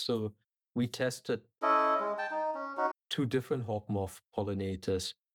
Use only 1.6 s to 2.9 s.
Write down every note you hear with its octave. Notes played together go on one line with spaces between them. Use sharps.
C#4 E4 A4 D#5
G#3
G5 A5
D#4
C#4
C#4 D#4 F#4